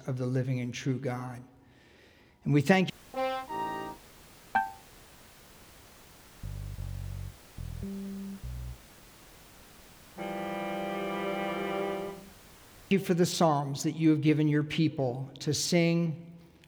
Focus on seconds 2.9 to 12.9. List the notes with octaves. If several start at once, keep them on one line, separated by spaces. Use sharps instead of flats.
C4
A1 D#4 G4 A#5
G5 A5 G6
G1
F#1
E1
G3
B1
E3 F3 G3